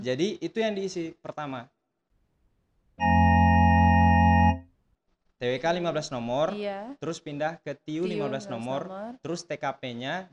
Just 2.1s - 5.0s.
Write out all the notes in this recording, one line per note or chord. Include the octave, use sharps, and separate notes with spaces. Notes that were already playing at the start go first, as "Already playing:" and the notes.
F2 F3 A3 G#5 A#5 A#6